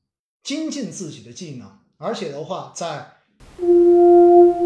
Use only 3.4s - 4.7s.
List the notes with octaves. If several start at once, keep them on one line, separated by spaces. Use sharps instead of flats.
F4